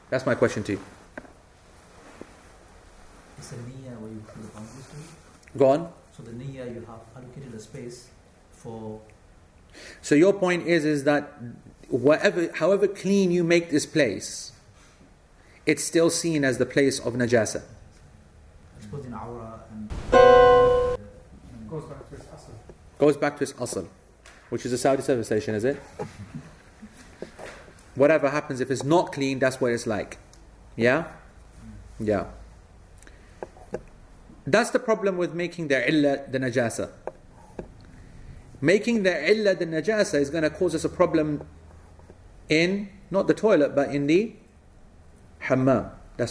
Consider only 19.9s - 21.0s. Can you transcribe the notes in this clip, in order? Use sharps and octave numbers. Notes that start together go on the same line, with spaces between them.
C3 B4 C5 F#5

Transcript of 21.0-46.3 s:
uh, and Goes back to its asl. Goes back to its asl, which is a Saudi service station, is it? Whatever happens, if it's not clean, that's what it's like. Yeah? Yeah. That's the problem with making the illah the najasa. Making the illah the najasa is going to cause us a problem in, not the toilet, but in the hammam. That's